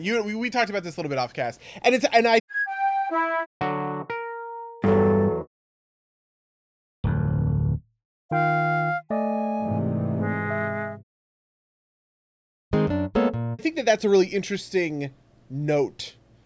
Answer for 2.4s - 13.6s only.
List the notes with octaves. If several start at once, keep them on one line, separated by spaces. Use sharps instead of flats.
G#6
G5
E4
D3 F#3 F#4
A#4
E2 G2 F#3 A4
D1 F2
D#3 F4 F5 G5
A3 D5 D#5 G#5
G#2 C3 E3
G#3
E5
D#3 G#3 C4
F#2 D4
G#3 A#3 B3 A4 C#5
A#2